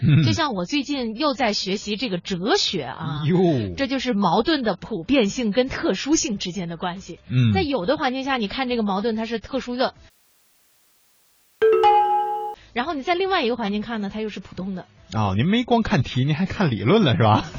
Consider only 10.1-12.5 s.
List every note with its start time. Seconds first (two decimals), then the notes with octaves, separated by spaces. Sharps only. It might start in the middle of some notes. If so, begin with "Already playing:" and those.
11.62 A4
11.73 F#4
11.83 G#5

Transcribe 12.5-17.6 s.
然后你在另外一个环境看呢，它又是普通的。哦，您没光看题，您还看理论了是吧？